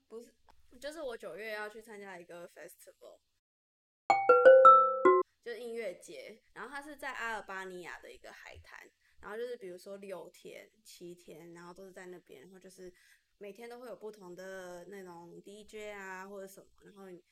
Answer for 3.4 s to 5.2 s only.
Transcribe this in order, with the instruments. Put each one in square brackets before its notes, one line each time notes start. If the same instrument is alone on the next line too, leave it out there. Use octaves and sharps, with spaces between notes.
[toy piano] G5
B4
C5
E6
F#4